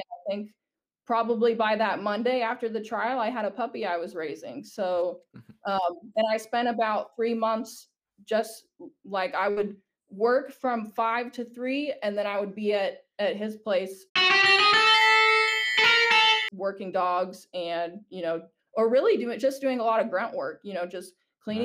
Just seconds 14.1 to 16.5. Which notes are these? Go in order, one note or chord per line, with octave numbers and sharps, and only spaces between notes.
F#4
G4
G4 A#6
G#4
A4 A6
A#6
C7
B6
C7
C#7
G7
G7
A4
A#4 F#7
A4 F7